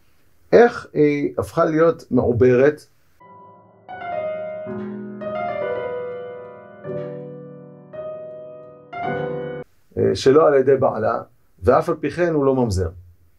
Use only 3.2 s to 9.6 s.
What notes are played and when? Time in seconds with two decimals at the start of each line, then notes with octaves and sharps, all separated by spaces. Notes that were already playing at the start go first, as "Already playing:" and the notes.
Already playing: B5
3.89 F#5
4.01 F5
4.12 D#5
4.66 B2 G#3 D#4
5.21 D#5
5.35 F5
5.48 D5
5.62 B4
5.75 B4
6.84 D3 F#3 B3 D5
7.93 D#5
8.93 F5
9.03 D#2 D3 F3 B3 F#5